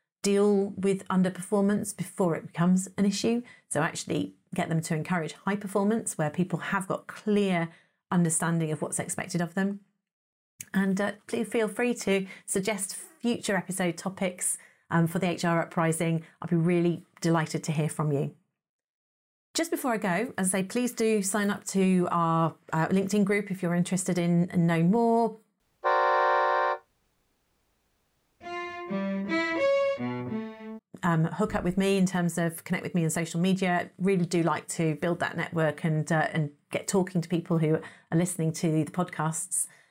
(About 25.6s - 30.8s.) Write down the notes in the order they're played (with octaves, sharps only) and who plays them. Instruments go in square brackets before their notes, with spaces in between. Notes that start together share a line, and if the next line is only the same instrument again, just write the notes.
[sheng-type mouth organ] F#4 A#4 C5 D5 G5
[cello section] F4
G3
E4
C#5
B2
A3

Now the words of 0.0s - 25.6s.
deal with underperformance before it becomes an issue. So, actually, get them to encourage high performance where people have got clear understanding of what's expected of them. And uh, please feel free to suggest future episode topics um, for the HR Uprising. I'd be really delighted to hear from you. Just before I go, as I say, please do sign up to our uh, LinkedIn group if you're interested in, in knowing more.